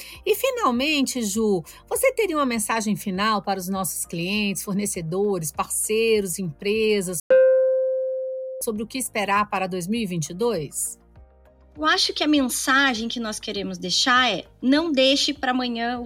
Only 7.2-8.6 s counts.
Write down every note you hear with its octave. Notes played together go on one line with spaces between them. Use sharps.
C5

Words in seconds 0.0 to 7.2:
E, finalmente, Ju, você teria uma mensagem final para os nossos clientes, fornecedores, parceiros, empresas